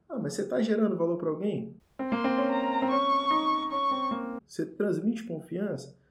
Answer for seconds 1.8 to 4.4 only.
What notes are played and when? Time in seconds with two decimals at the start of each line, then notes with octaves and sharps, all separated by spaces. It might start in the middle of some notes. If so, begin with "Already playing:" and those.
1.99 C4
2.11 A#3 C6
2.24 C4
2.38 C#4
2.52 A#5
2.82 C4
2.91 C#4 C#6
3.31 D#4
3.71 C#4 C#6
3.91 C4
4.11 A#3